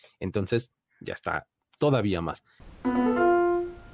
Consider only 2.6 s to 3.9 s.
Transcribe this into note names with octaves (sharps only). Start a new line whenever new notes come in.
B3
B3
A4
F4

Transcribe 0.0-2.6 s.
entonces ya está todavía más.